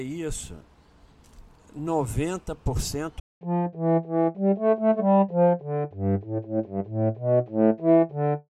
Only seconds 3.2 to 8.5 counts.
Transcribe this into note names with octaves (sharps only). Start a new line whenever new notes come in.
F3
E3
E3
G3
A3
A3
A3
G3
F3
D3
G2
A2
A2
G2
A2
B2
A2
E3
D3